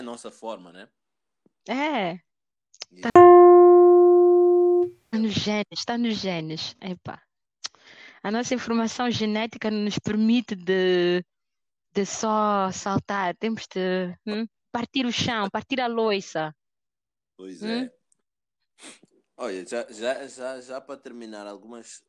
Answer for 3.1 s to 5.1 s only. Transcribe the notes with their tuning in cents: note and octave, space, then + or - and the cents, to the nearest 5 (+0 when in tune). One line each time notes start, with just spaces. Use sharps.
F4 +20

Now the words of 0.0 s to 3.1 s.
a nossa forma, né? É. Está